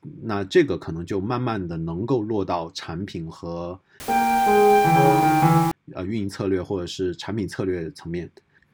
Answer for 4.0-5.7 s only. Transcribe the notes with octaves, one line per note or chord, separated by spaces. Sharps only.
A#3 G5
G#3
E3
C#3
D#3
D#3
E3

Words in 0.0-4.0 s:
那这个可能就慢慢的能够落到产品和